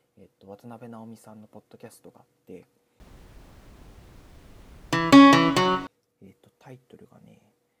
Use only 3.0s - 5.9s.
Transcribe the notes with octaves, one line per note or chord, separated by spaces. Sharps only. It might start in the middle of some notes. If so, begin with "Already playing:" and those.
E3
C#4
E3
F#3